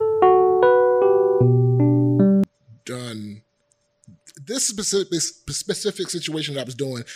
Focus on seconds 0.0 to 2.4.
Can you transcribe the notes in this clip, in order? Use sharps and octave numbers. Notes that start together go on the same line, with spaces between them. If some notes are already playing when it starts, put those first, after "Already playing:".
Already playing: A4
F#4
B4
G4
B2
D4
G3